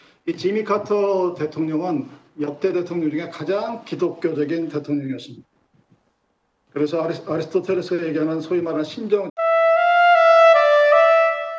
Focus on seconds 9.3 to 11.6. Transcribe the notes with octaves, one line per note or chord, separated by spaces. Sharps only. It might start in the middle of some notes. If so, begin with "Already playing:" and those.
E5
F5
E5
D5
E5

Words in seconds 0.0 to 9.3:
이 지미 카터 대통령은 역대 대통령 중에 가장 기독교적인 대통령이었습니다. 그래서 아리스토텔레스가 얘기하는 소위 말하는 신정